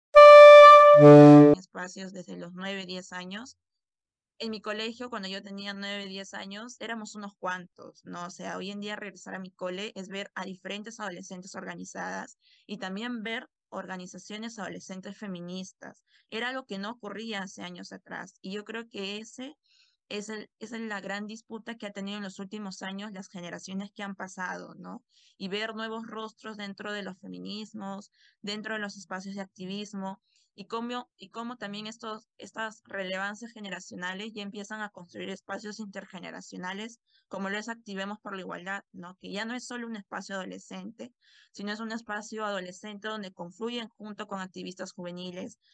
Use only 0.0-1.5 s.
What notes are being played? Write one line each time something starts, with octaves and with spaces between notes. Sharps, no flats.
D5
D3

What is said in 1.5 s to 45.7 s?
espacios desde los 9, 10 años, en mi colegio, cuando yo tenía 9, 10 años, éramos unos cuantos, ¿no? O sea, hoy en día regresar a mi cole es ver a diferentes adolescentes organizadas y también ver organizaciones adolescentes feministas. Era algo que no ocurría hace años atrás. Y yo creo que ese es, el, es la gran disputa que ha tenido en los últimos años las generaciones que han pasado, ¿no? Y ver nuevos rostros dentro de los feminismos, dentro de los espacios de activismo, y cómo, y cómo también estos, estas relevancias generacionales ya empiezan a construir espacios intergeneracionales, como lo es Activemos por la Igualdad, ¿no? Que ya no es solo un espacio adolescente, sino es un espacio adolescente donde confluyen junto con activistas juveniles